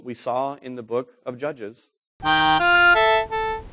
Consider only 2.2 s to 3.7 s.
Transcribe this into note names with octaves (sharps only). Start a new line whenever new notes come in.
D#3 G5
F4 F6
A4 E5
A4